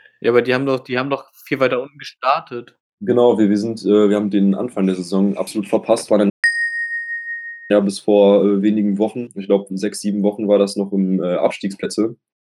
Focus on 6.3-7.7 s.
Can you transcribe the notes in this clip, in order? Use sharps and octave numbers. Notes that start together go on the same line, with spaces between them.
A#6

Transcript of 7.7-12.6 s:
ja bis vor äh, wenigen Wochen, ich glaube sechs, sieben Wochen war das noch im äh, Abstiegsplätze.